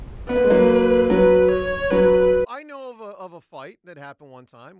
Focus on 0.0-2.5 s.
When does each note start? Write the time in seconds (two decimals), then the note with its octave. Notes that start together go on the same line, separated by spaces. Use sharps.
0.28 B3 B4
0.36 A#3
0.44 G#3
0.50 F#3 A#3
1.10 F#3 B4
1.51 C#5
1.91 F#3 B4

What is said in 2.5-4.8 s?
I know of a of a fight that happened one time